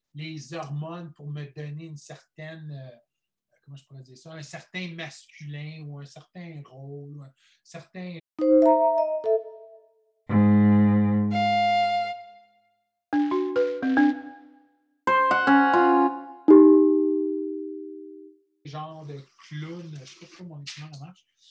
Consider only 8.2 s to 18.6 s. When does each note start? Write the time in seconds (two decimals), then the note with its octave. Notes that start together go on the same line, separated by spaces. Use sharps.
8.39 D#4 C5
8.62 E5 A#5
8.98 D#5
9.24 A4 E5
10.28 G#2
11.33 F5
13.13 D4
13.31 F#4
13.56 B4
13.82 C4
13.97 D4
15.07 C5
15.31 F#5
15.47 C#4
15.73 F4
16.48 D#4 G4